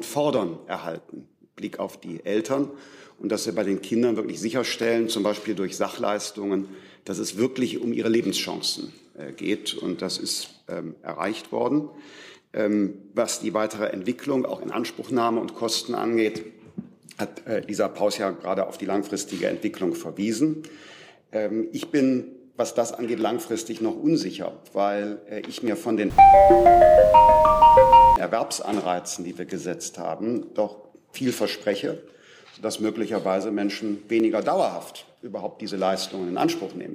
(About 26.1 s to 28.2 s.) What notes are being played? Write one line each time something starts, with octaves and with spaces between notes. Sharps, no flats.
G5
D5
F4
F5
D#5
C5
A#5
D#5
D6
A#5
C5
A#5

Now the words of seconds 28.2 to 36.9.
Erwerbsanreizen, die wir gesetzt haben, doch viel verspreche, dass möglicherweise Menschen weniger dauerhaft überhaupt diese Leistungen in Anspruch nehmen.